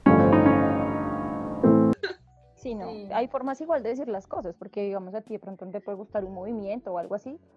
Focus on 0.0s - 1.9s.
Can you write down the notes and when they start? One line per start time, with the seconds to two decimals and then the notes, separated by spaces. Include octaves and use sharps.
0.06 A1 G2 D3 F3 A3 C#4
0.19 C4
0.33 D#4
0.46 C#4
1.63 A2 E3 A3 C4